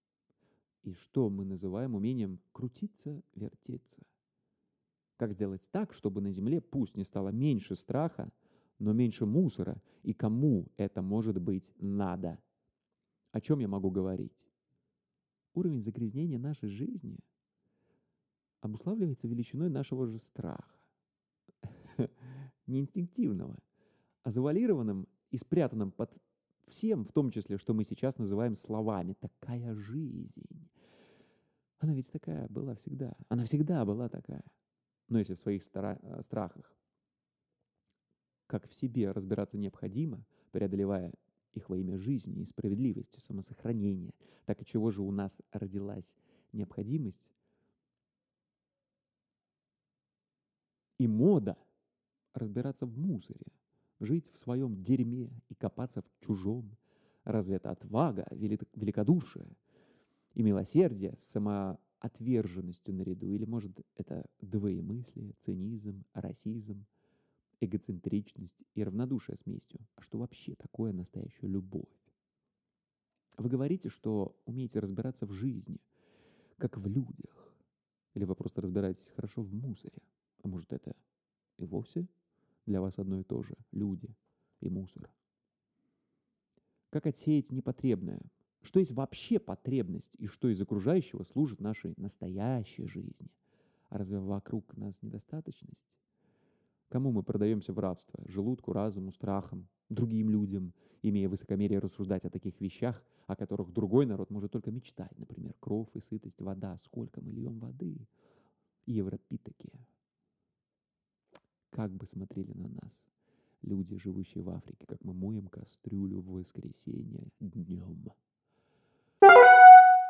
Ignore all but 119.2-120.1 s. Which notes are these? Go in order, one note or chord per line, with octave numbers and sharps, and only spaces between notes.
G4
F5
B4
F#5